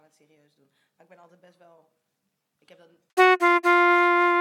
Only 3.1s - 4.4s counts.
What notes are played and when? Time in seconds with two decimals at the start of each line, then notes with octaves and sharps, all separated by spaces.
3.17 F#4
3.41 F4
3.64 F4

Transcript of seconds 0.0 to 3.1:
we het serieus doen. Maar ik ben altijd best wel, ik heb dat,